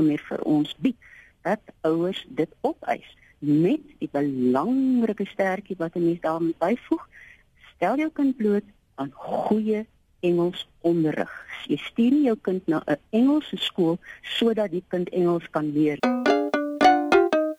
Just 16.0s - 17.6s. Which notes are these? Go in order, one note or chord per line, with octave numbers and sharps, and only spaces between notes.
B3 C5
D4 G#4 F5
D4
D4 F4 F#5
F4 G4
D#4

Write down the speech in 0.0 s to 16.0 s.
meer vir ons bied, dat ouers dit opeis met die belangrike sterkie wat 'n mens daarmee byvoeg. Stel jou kind bloot aan goeie Engels onderrig. Jy stuur nie jou kind na 'n Engelse skool sodat die kind Engels kan leer